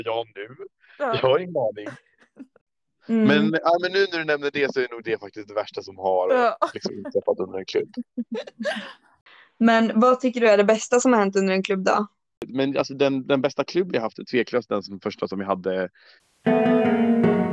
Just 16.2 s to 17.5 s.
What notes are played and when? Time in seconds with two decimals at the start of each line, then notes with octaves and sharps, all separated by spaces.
16.46 A3 B3
16.65 A3 B3
16.85 G#3 A#3
17.23 F#3 G#3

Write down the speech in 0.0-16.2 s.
jag nu? Jag Ja. har ingen aning. Mm. Men, ja, men nu när du nämner det så är nog det faktiskt det värsta som har Ja. liksom, inträffat under en klubb. Men vad tycker du är det bästa som har hänt under en klubb då? Men alltså, den, den bästa klubb jag haft är tveklöst den som första som vi hade